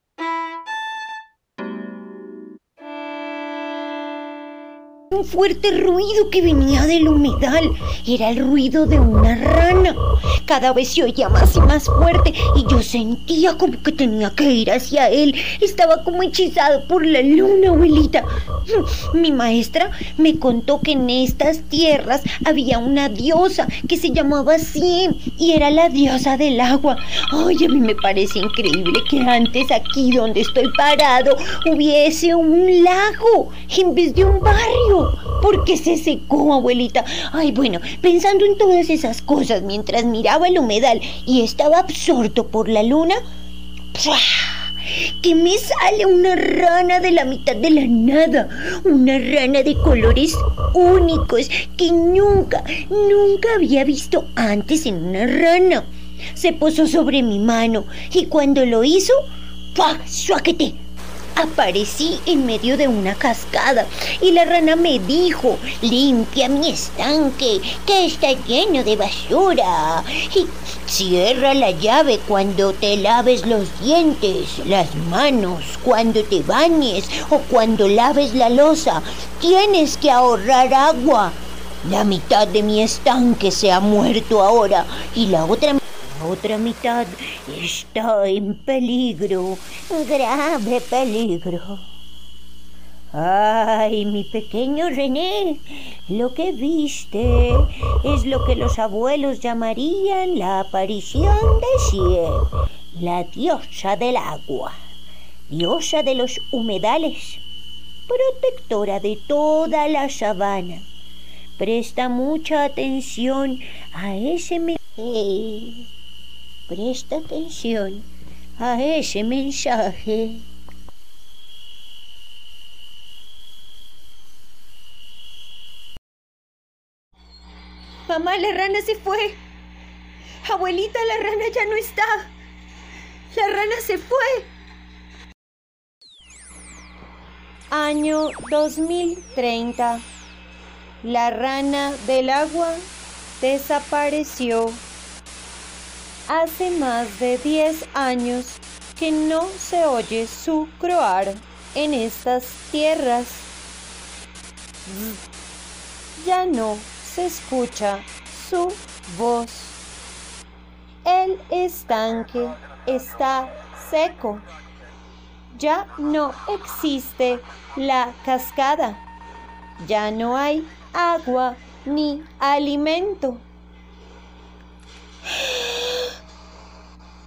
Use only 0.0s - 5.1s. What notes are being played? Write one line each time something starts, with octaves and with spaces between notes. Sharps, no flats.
E4
A5
G3 A3 B3 D#4 F#4 G4
D4 E4